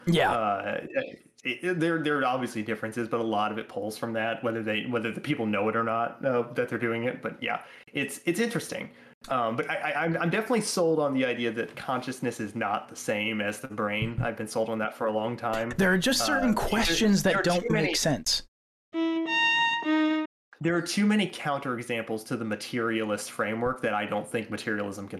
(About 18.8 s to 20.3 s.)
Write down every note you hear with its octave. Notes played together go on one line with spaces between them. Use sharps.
E4
A#5
D#4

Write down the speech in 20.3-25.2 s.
There are too many counterexamples to the materialist framework that I don't think materialism can